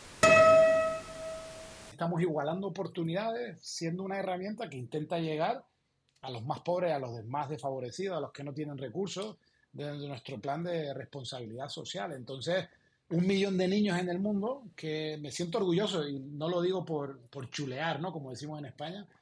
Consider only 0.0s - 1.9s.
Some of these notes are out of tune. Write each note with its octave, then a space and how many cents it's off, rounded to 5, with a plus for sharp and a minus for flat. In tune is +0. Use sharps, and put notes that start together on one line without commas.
E5 -40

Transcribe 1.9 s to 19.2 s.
estamos igualando oportunidades, siendo una herramienta que intenta llegar a los más pobres, a los más desfavorecidos, a los que no tienen recursos, desde nuestro plan de responsabilidad social. Entonces, un millón de niños en el mundo que me siento orgulloso, y no lo digo por, por chulear, ¿no? Como decimos en España,